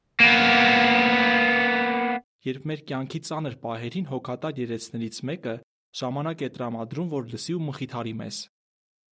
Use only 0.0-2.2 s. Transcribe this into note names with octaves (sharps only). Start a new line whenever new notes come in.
A#3 B3